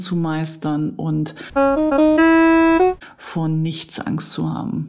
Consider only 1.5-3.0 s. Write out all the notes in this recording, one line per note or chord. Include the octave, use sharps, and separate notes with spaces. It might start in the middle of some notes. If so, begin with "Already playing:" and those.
C#4
D#4
C#4
D#4
E4
F#4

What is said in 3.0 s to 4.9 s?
von nichts Angst zu haben.